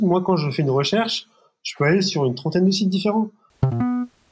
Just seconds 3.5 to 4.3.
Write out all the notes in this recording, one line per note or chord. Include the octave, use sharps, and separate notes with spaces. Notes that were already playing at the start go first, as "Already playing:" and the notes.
C3
A#2
B3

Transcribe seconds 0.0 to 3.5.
Moi, quand je fais une recherche, je peux aller sur une trentaine de sites différents.